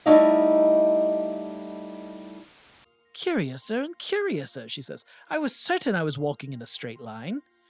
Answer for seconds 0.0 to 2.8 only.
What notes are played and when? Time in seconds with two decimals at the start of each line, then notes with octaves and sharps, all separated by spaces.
0.06 G3 A3 D#4 E4 D#5 F5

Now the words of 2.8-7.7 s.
Curiouser and curiouser, she says. I was certain I was walking in a straight line.